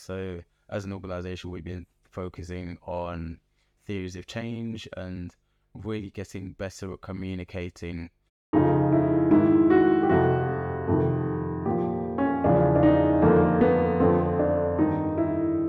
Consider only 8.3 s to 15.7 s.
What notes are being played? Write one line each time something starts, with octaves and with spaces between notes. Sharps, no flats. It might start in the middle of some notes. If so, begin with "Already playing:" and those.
F2 C#3 F3 D#4
E4
G#2 D#3 E4
F#4
G4
F2 C3 F3 F#4
F2 C3 D#3
A#2 F3 G4
C#4
E2 C#3 F3 D4
D4
D#4
F2 D3 F3 A#3
B3
F2 D3 F3 C4
D4
G2 D#3 D#4
E4